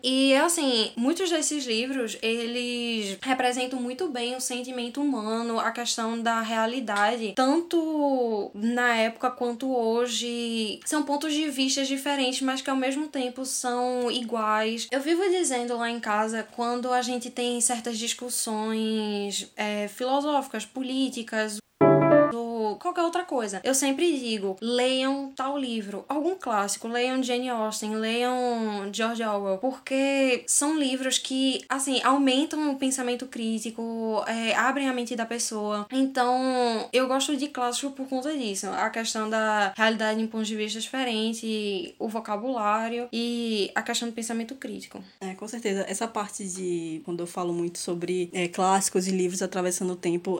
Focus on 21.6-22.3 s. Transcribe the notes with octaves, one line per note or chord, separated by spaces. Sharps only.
D3 G3 C#4 E4
E4
D4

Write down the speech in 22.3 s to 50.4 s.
ou qualquer outra coisa, eu sempre digo: leiam tal livro, algum clássico, leiam Jane Austen, leiam George Orwell, porque são livros que, assim, aumentam o pensamento crítico, é, abrem a mente da pessoa. Então, eu gosto de clássicos por conta disso. A questão da realidade em pontos de vista diferentes, o vocabulário e a questão do pensamento crítico. É, com certeza. Essa parte de quando eu falo muito sobre é, clássicos e livros atravessando o tempo,